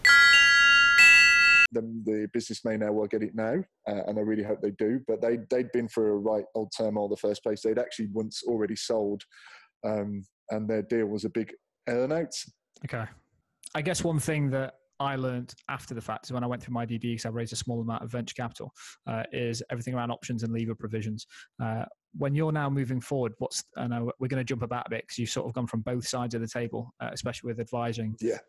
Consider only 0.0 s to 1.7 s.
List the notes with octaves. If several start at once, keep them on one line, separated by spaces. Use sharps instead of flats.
F6 G#6 B6
F7
B6 E7